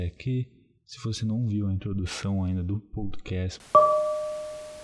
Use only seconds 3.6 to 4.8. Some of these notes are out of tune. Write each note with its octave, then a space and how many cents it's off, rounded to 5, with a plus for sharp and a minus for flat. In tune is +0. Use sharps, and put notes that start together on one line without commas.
D#5 -35 D6 -25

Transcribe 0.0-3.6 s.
aqui. Se você não viu a introdução ainda do podcast,